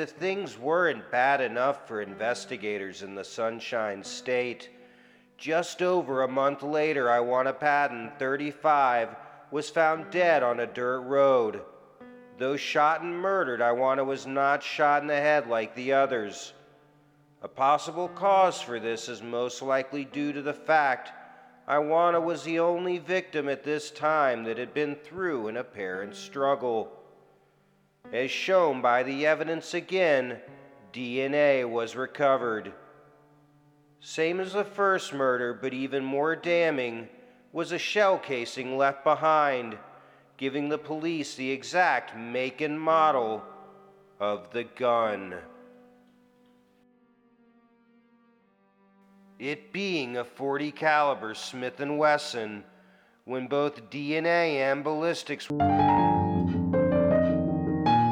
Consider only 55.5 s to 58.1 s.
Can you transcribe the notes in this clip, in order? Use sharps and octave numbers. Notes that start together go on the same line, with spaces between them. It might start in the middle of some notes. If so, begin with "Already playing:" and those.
Already playing: D3
G2 F5
G5
D3 G#5
A#5
F3 G#5
G2
F2
F2
D3 C5
F2 D5
F2 D#5
D#3
D#3
D#3
A#2 G#5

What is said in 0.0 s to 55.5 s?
if things weren't bad enough for investigators in the Sunshine State. Just over a month later, Iwana Patton, 35, was found dead on a dirt road. Though shot and murdered, Iwana was not shot in the head like the others. A possible cause for this is most likely due to the fact Iwana was the only victim at this time that had been through an apparent struggle. As shown by the evidence again, DNA was recovered. Same as the first murder, but even more damning, was a shell casing left behind, giving the police the exact make and model of the gun. It being a 40 caliber Smith & Wesson when both DNA and ballistics